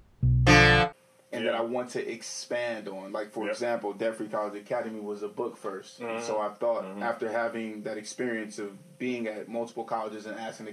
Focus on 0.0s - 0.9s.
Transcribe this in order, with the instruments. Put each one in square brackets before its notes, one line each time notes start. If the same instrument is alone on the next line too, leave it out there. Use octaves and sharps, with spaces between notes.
[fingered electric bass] B1
[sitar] D3 F3